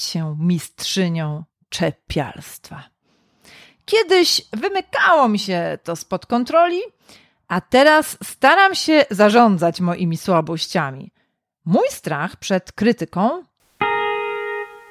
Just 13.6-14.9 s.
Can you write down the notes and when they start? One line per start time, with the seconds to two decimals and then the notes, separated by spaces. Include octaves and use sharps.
13.81 G#4 A#4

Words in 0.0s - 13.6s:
się mistrzynią czepialstwa. Kiedyś wymykało mi się to spod kontroli, a teraz staram się zarządzać moimi słabościami. Mój strach przed krytyką